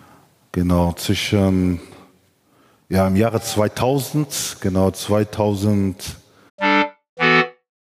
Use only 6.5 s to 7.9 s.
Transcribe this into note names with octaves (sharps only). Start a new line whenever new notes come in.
G3 D4 A4
E3 B3 F#4 A4